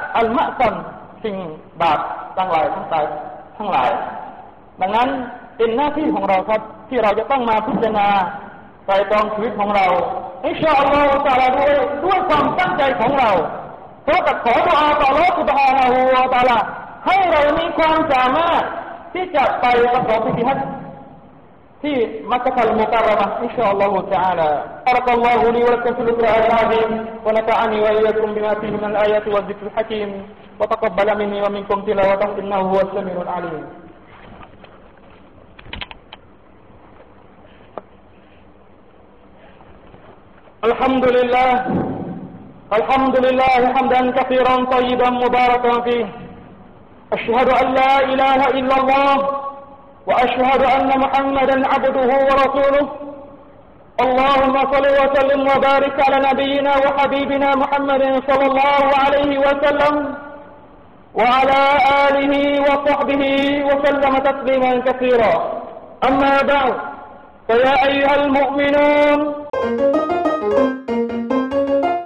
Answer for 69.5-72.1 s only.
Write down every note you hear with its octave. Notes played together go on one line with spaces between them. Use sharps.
C5
A#3 A#4
C#4 C#5
D#4 D#5
F4 F5
D#4 D#5
G#3 G#4
C#5
C4 C5
A#3 A#4
A#3 A#4
C4 C5
C#4 C#5
C#4 C#5
F4 F5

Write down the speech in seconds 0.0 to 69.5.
อัลมะซันสิ่งบาปทั้งหลายทั้งหลายทั้งหลายดังนั้นเป็นหน้าที่ของเราครับที่เราจะต้องมาพิจารณาใจตรองชีวิตของเราอินชาอัลลอฮฺตาลาด้วยด้วยความตั้งใจของเราเพราะแต่ขอดุอาต่อรัสุบฮานาหูวตาลาให้เรามีความสามารถที่จะไปประกอบพิธีฮัจ في مكة المكرمة. إن شاء الله تعالى. بارك الله لي ولكم في الأسرة العظيم ونفعني وإياكم بما فيه من الآيات والذكر الحكيم وتقبل مني ومنكم تلاوته إنه هو السميع العليم. الحمد لله الحمد لله حمدا كثيرا طيبا مباركا فيه. أشهد أن لا إله إلا الله وأشهد أن محمدا عبده ورسوله. اللهم صل وسلم وبارك على نبينا وحبيبنا محمد صلى الله عليه وسلم وعلى آله وصحبه وسلم تسليما كثيرا. أما بعد فيا أيها المؤمنون